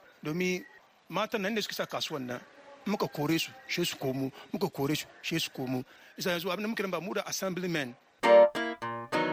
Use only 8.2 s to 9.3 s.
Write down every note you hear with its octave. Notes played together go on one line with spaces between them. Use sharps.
G3 A#3 F4 A4 A#4 D5
A#3 E4
A#2
D#3 E3 F#3 B3 D#4